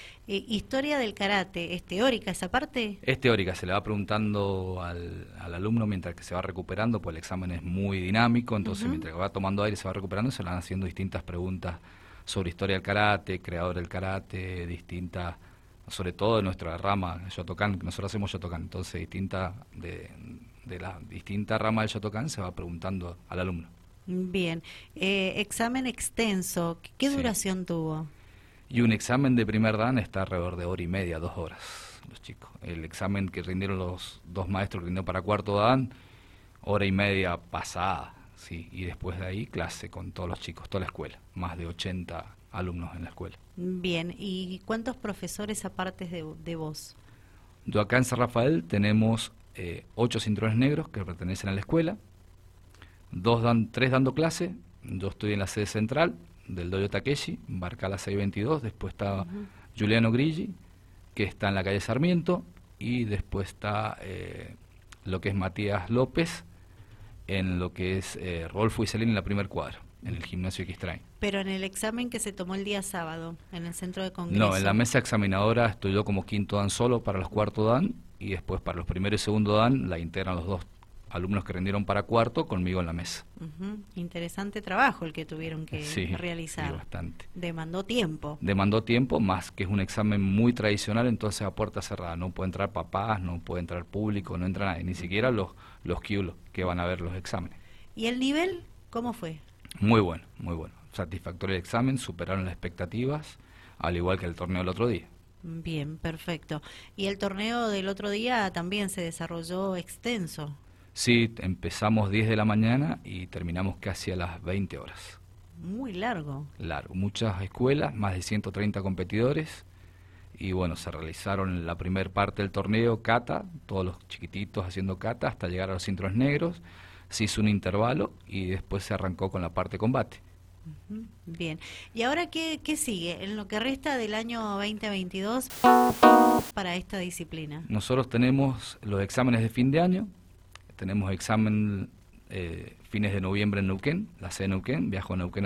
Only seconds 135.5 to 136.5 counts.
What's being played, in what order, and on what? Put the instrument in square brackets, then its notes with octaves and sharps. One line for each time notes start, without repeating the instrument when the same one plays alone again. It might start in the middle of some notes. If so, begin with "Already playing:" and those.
[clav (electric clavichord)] B3 F#4 A4
A#3 B3 D#4 F#4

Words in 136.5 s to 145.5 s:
para esta disciplina? Nosotros tenemos los exámenes de fin de año, tenemos examen eh, fines de noviembre en Neuquén, la sede de Neuquén, viajo a Neuquén